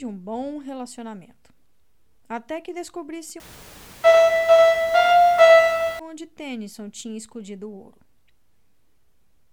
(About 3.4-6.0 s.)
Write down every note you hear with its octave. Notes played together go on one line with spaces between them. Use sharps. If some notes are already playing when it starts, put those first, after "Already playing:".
E5
E5
F5
E5